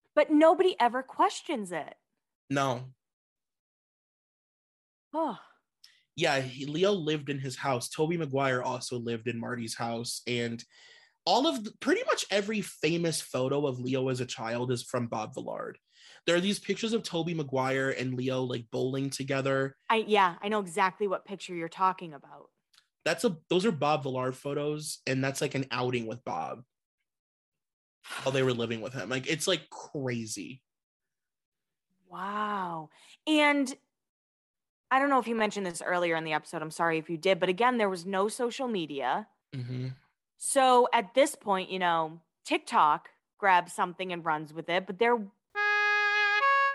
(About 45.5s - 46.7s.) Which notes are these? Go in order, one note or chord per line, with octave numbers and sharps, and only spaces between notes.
G#4
C#5